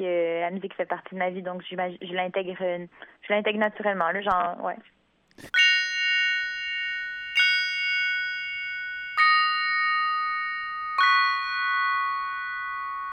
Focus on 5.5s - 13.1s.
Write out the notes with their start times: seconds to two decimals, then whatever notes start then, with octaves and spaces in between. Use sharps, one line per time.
5.54 F#6 A#6 C#7 F7
7.36 F#6 C#7 F7
9.17 D#6 A#6 C#7
10.98 C#6 F#6 B6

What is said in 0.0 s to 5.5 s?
euh, la musique fait partie de ma vie, donc je l'intègre, euh, je l'intègre naturellement. Là, genre, ouais.